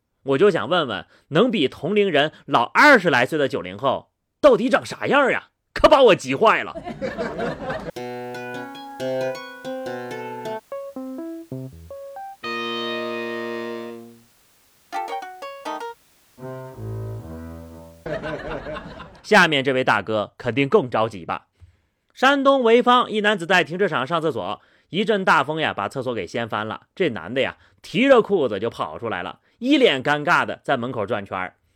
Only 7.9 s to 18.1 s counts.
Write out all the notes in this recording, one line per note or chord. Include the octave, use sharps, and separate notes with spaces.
B2
B4
C#4
G#5
C3
B4
C#6
C4
B2
A4
A3
C#5
C4
E4
C3
E2
C#5
G5
A#2 D#5
F4 G4 A4
A#4 C#5 D5 G5
F#4
C#5
D#3 G3 A3 D#4
A#4
C3
A1
E2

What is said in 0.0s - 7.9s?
我就想问问，能比同龄人老二十来岁的九零后到底长啥样呀？可把我急坏了。